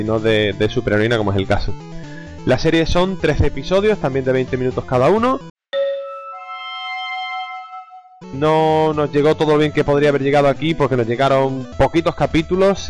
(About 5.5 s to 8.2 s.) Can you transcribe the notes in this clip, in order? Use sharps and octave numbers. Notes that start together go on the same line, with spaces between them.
C#5 E6
F#5 C6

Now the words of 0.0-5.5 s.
no de, de superheroína, como es el caso. La serie son 13 episodios, también de 20 minutos cada uno.